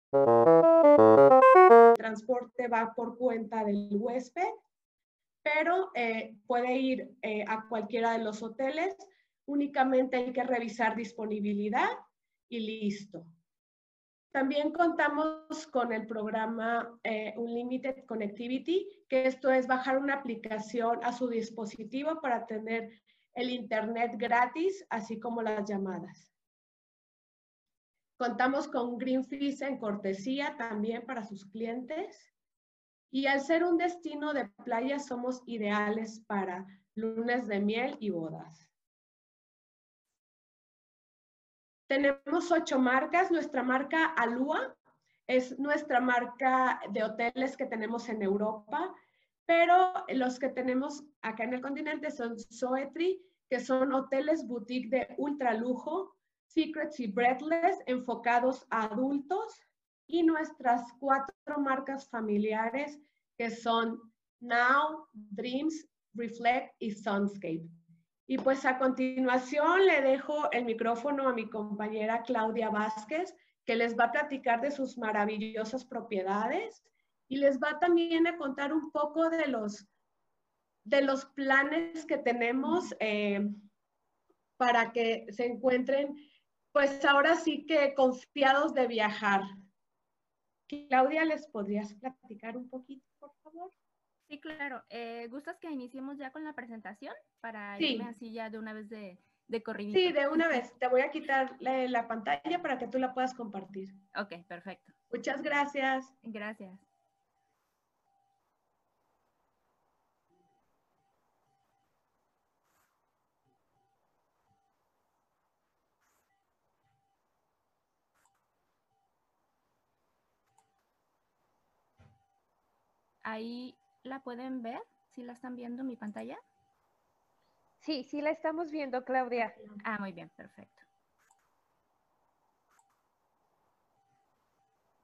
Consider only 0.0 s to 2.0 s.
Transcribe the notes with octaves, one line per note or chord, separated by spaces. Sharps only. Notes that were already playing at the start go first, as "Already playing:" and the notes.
C#3
A#2
E3
E4
D4
A2
C#3
C4
C5
F#4
A#3